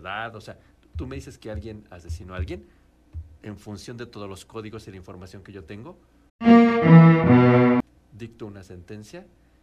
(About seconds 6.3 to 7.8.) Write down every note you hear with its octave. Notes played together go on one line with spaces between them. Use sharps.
A#3
E3
B2